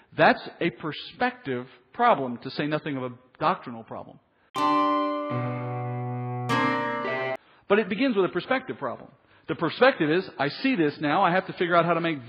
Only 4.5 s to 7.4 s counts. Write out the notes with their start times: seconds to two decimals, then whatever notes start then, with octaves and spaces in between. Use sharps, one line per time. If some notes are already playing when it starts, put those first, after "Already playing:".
4.56 D4 G4 C6
5.31 B2
6.49 A#3 C4 D4
7.05 G4 E5